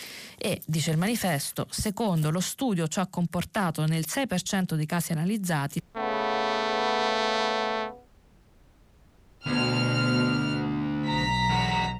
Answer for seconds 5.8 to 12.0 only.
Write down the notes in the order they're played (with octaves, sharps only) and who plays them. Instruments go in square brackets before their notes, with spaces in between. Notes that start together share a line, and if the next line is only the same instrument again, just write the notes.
[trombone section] C#3 B3 [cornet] A3
[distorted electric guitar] D2 [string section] B2 F6
[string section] B1 A#5 B6
[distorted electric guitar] E2 F#4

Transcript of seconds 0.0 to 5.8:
E, dice il manifesto, secondo lo studio ciò ha comportato nel 6% dei casi analizzati